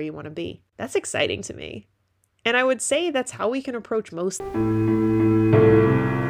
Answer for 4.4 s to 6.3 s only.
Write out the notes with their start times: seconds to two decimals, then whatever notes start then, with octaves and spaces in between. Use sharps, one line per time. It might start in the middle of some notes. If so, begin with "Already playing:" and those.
Already playing: G4
4.54 A2
4.87 A2
5.20 A2
5.53 C2 F4 A4
5.87 C3